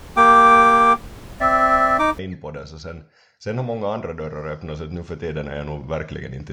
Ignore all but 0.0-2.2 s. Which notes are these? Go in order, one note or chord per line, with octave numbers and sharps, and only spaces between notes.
A#3 G4 G5 D6
C4 D5 E5
D#4 D6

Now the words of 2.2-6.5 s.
in på det så sen, sen har många andra dörrar öppnats, så nu för tiden är jag nog verkligen inte